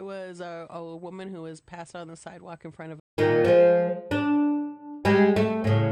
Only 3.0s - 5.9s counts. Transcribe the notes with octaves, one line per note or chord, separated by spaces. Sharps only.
A#2 D#3
F3 G#3
D4
G3 G#3
A3
A2 C#3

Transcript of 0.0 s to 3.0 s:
It was a, a woman who was passed out on the sidewalk in front of